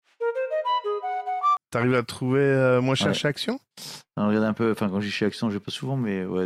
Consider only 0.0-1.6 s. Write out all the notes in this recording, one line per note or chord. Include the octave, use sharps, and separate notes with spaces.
A#4
C5
D#5
B5
G#4
F#5
F#5
D6